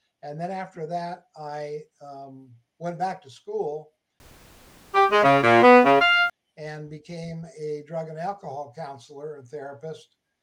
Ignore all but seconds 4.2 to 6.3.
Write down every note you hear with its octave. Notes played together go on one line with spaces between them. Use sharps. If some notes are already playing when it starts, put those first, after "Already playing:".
G4
G#3
C#3
A#2
B3
C#3
F5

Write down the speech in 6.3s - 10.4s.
and became a drug and alcohol counselor and therapist,